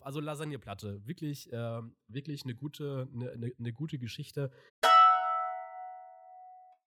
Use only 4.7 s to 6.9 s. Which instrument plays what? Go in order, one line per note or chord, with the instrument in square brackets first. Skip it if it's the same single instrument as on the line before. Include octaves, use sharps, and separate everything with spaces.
[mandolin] E5 F#5 A#5 E6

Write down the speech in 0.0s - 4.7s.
Also Lasagneplatte. Wirklich, äh, wirklich eine gute, eine, eine, eine gute Geschichte.